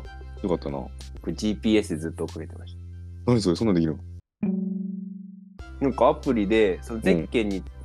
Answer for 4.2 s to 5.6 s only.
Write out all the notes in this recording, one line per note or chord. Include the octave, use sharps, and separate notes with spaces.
F#3 G#3